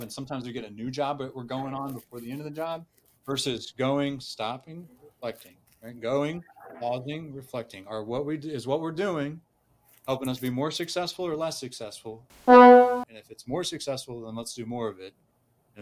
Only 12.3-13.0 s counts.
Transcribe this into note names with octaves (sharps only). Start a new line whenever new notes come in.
B3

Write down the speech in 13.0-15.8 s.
And if it's more successful, then let's do more of it. And